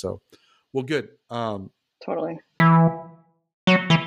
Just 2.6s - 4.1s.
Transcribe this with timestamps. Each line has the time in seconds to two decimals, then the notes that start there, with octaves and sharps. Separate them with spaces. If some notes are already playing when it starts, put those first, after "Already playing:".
Already playing: E3
3.67 F#3
3.90 E3